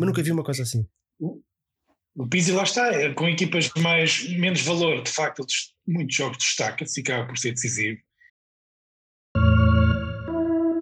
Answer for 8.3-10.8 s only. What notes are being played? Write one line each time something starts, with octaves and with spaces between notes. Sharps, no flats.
E2 A2 C#5 F6
E4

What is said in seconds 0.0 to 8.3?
eu nunca vi uma coisa assim. O Pizzi lá está, é, com equipas mais, menos valor, de facto, muitos jogos destaca-se acaba por ser decisivo,